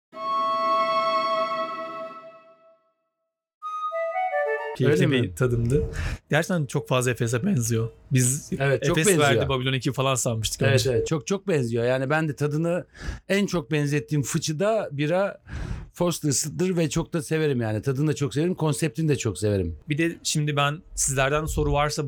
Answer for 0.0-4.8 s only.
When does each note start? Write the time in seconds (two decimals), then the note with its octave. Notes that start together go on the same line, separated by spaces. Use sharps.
0.18 E5 C#6
3.63 D#6
3.92 E5
4.13 F#5
4.31 D5
4.45 A4
4.59 A#5